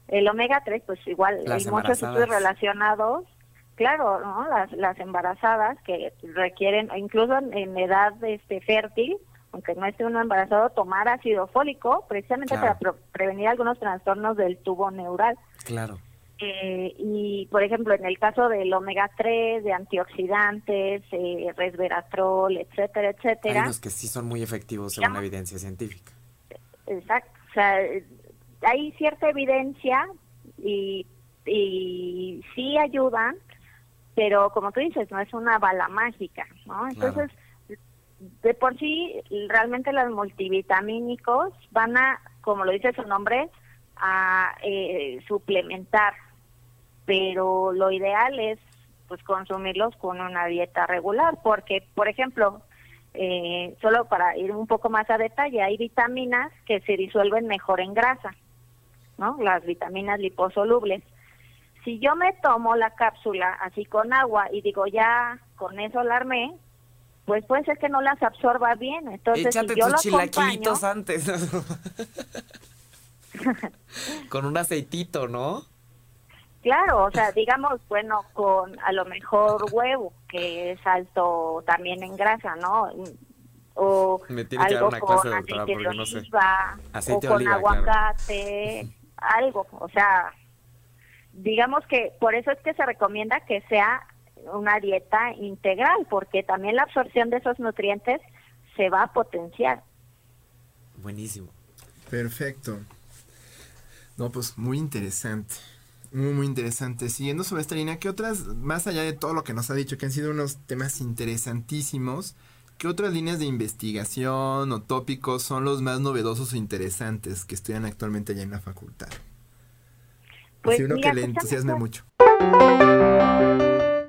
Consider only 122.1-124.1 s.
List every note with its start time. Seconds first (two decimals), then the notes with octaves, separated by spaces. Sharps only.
122.20 G4 B4
122.26 A4
122.40 F#3
122.53 B4
122.60 C4 C5
122.68 B4
122.80 C3 D5
123.00 C2
123.20 C4
123.39 C3
123.60 D4
123.79 D4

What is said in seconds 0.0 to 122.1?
el omega 3, pues igual Las hay muchos estudios relacionados. Claro, ¿no? Las, las embarazadas que requieren, incluso en, edad este, fértil, aunque no esté uno embarazado, tomar ácido fólico precisamente Claro. para pro- prevenir algunos trastornos del tubo neural. Claro. Eh, y, por ejemplo, en el caso del omega 3, de antioxidantes, eh, resveratrol, etcétera, Hay etcétera. unos que sí son muy efectivos según la evidencia científica. Exacto. O sea, hay cierta evidencia y, y sí ayudan, pero como tú dices, no es una bala mágica, ¿no? Entonces, de por sí, realmente los multivitamínicos van a, como lo dice su nombre, a eh, suplementar, pero lo ideal es pues consumirlos con una dieta regular, porque, por ejemplo, eh, solo para ir un poco más a detalle, hay vitaminas que se disuelven mejor en grasa, ¿no? Las vitaminas liposolubles. Si yo me tomo la cápsula así con agua y digo ya con eso la armé, pues puede ser que no las absorba bien. Entonces, Échate si yo tus chilaquilitos acompaño, antes. Con un aceitito, ¿no? Claro, o sea, digamos, bueno, con a lo mejor huevo, que es alto también en grasa, ¿no? O Me tiene que dar algo una con clase, doctora, aceite de porque no sé. oliva, Aceite o de con oliva, aguacate, algo, o sea, digamos que por eso es que se recomienda que sea una dieta integral, porque también la absorción de esos nutrientes se va a potenciar. Buenísimo. Perfecto. No, pues muy interesante. Muy, muy interesante. Siguiendo sobre esta línea, ¿qué otras, más allá de todo lo que nos ha dicho, que han sido unos temas interesantísimos, qué otras líneas de investigación o tópicos son los más novedosos o interesantes que estudian actualmente allá en la facultad? Pues uno mira, que le entusiasme mucho.